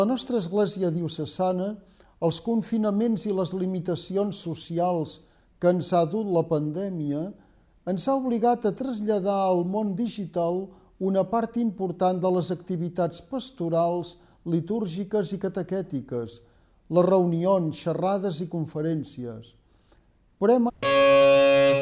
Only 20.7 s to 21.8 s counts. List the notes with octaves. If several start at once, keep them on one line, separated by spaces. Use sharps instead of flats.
G#4 C#5